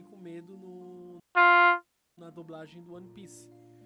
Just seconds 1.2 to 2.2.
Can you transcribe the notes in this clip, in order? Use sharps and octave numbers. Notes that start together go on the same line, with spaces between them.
F4